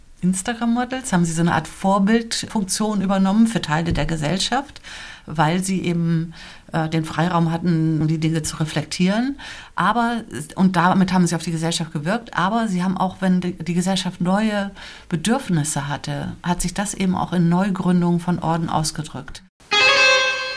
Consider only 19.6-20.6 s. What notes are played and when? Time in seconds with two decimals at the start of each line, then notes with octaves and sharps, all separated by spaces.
19.73 G#4
19.81 C5
19.89 C#5
19.97 C5